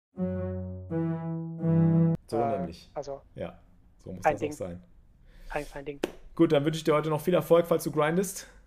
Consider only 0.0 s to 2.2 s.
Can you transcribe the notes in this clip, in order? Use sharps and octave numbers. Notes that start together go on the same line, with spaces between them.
F#2 F#3
E3
G2 E3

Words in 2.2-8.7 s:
So Äh, nämlich. Also Ja, so muss das Ding. auch sein. kein, kein Ding. Gut, dann wünsche ich dir heute noch viel Erfolg, falls du grindest.